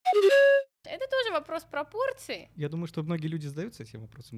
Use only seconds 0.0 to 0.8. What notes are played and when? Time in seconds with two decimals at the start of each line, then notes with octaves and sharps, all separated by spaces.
0.06 F#5
0.14 G#4
0.22 G4
0.30 C#5